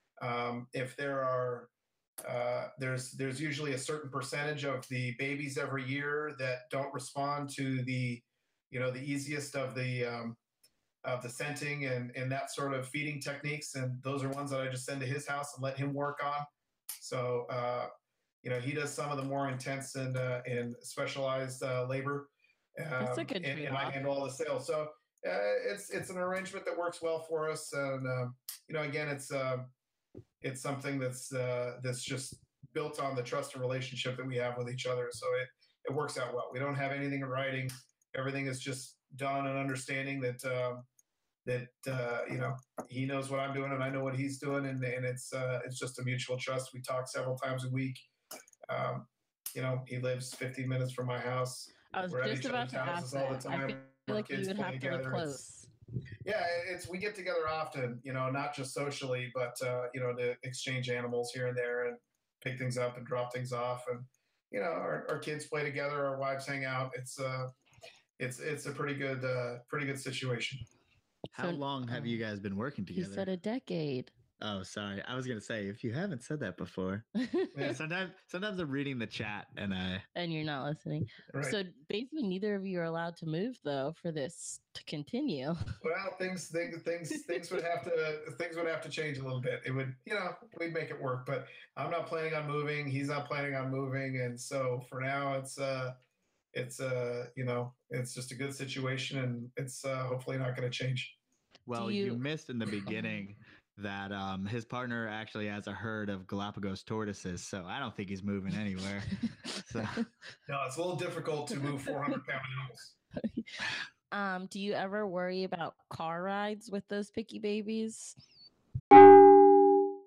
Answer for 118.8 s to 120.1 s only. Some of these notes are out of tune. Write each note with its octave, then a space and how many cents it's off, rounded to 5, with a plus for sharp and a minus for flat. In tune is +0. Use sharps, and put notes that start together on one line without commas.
D4 +0 G4 +0 G#5 -35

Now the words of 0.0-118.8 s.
Um, if there are uh, there's there's usually a certain percentage of the babies every year that don't respond to the you know the easiest of the um, of the scenting and and that sort of feeding techniques. And those are ones that I just send to his house and let him work on. So uh, you know he does some of the more intense and uh, and specialized uh, labor um, That's a good and, and, I handle all the sales. So uh, it's it's an arrangement that works well for us. And um, you know again it's um, it's something that's uh, that's just built on the trust and relationship that we have with each other. So it it works out well. We don't have anything in writing. Everything is just done and understanding that um, that uh, you know he knows what I'm doing and I know what he's doing, and and it's uh, it's just a mutual trust. We talk several times a week. Um, you know, he lives 15 minutes from my house. I was We're just about to ask that. I feel like you would have to be close. It's, yeah, it's we get together often, you know, not just socially, but uh, you know, to exchange animals here and there and pick things up and drop things off, and you know, our, our kids play together, our wives hang out. It's uh, it's it's a pretty good uh, pretty good situation. How so, long have you guys been working together? He said a decade. Oh, sorry. I was gonna say if you haven't said that before. yeah, sometimes sometimes I'm reading the chat and I and you're not listening. Right. So basically, neither of you are allowed to move though for this to continue. Well, things things things things would have to things would have to change a little bit. It would you know we'd make it work, but I'm not planning on moving. He's not planning on moving, and so for now it's uh it's uh you know it's just a good situation, and it's uh, hopefully not going to change. Well, you... you missed in the beginning that um, his partner actually has a herd of Galapagos tortoises, so I don't think he's moving anywhere. so. No, it's a little difficult to move 400 pound animals. Um, do you ever worry about car rides with those picky babies?